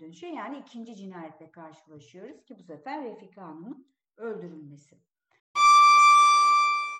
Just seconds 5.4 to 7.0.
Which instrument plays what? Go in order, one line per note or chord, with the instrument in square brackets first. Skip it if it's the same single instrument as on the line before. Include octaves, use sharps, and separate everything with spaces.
[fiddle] D6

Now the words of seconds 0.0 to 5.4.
dönüşüyor. Yani ikinci cinayetle karşılaşıyoruz ki bu sefer Refika Hanım'ın öldürülmesi.